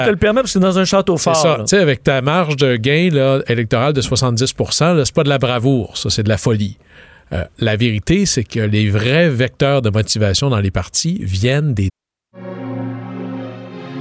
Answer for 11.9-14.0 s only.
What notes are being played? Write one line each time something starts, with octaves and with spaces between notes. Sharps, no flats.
A#2 F#3 C4 A#4 C#5
G#4 C5
C5 D#5
C#3 F3 C4 G#4 C5